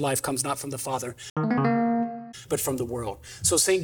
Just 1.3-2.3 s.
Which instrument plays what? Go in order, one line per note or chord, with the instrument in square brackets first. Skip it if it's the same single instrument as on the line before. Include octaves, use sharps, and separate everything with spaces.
[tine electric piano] D#3
A3
B3
C#3
A#3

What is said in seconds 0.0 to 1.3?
life comes not from the father